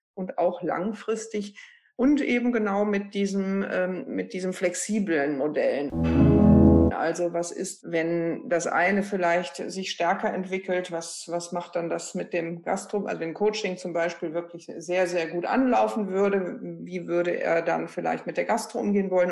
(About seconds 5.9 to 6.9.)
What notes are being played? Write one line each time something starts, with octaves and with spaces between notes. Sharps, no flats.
E2
C#3 E3 G#3
E2
C#3 E3 G#3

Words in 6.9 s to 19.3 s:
Also was ist, wenn das eine vielleicht sich stärker entwickelt? Was, was macht dann das mit dem Gastro, also wenn Coaching zum Beispiel wirklich sehr, sehr gut anlaufen würde? Wie würde er dann vielleicht mit der Gastro umgehen wollen?